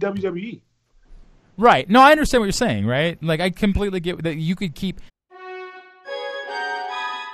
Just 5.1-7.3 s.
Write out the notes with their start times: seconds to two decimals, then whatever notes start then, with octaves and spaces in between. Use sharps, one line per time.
5.33 F#4
6.06 G#4 B4 C#5 G#6
6.46 G4 G#4 F#5 A#5 G6
6.90 A5 B5 D#6 G#6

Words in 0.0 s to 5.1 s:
WWE. Right. No, I understand what you're saying, right? Like, I completely get that you could keep.